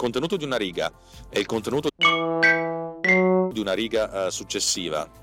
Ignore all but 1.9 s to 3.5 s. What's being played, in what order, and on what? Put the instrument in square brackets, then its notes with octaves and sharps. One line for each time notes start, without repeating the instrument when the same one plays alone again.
[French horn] E3 [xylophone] D6 C#7 F#7
[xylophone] G6 B6 C#7
[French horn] F#3 [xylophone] B6 C7